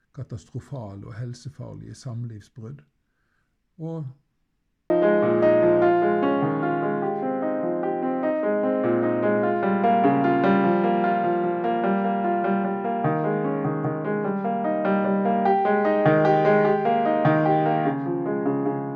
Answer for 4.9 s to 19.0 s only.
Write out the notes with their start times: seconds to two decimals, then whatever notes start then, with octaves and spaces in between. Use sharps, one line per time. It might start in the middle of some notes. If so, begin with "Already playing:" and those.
Already playing: F3 D#4
5.02 G#3
5.22 A#2
5.42 D#4
5.62 F3
5.82 F4
6.02 G#3
6.23 C#4
6.42 D#3
6.63 F4
6.83 G#3
7.02 G4
7.22 C4
7.42 D#4
7.63 F3
7.83 G4
8.02 C4
8.23 D#4
8.43 G#3
8.63 C4
8.83 A#2
9.03 D#4
9.23 G#3
9.43 F4
9.63 G3
9.83 A#3
10.04 C#3
10.24 F4
10.44 G3
10.64 F3
10.84 A#3
11.04 F4
11.24 F3
11.44 F3
11.64 A#3
11.84 G3
12.04 A#3
12.24 F4
12.44 G3
12.64 G3
12.84 A#3
13.04 D#3
13.24 G#3
13.44 C#4
13.65 D#3
13.84 D#3
14.05 G#3
14.24 G3
14.44 A#3
14.64 D#4
14.85 G3
15.05 G3
15.25 A#3
15.45 G4
15.65 G#3
15.85 D#4
16.05 D#3
16.25 G4
16.45 G#3
16.65 G4
16.85 A#3
17.05 D#4
17.25 D#3
17.45 G4
17.66 A#3
17.85 C#3
18.06 F3
18.26 G#3
18.45 C#3
18.66 C#3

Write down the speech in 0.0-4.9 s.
katastrofale og helsefarlige samlivsbrudd. Og